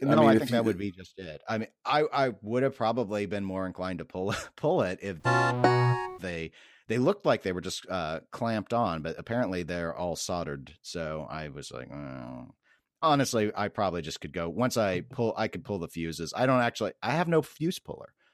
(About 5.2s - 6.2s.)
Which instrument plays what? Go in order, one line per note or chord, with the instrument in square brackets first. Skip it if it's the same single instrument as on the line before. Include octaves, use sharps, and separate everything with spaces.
[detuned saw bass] B2 [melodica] C#4 F4 A5
[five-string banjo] F#4 [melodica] G#5 A#5